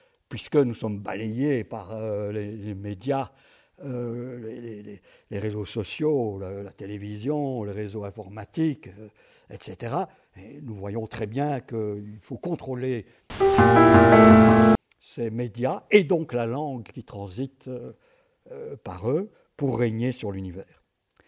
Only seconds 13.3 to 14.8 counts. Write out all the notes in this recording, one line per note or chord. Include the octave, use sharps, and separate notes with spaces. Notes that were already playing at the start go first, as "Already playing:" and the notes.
G4
A#2
E4
A#2
A3
A#2
A#2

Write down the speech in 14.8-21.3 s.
ces médias et donc la langue qui transite par eux pour régner sur l'univers.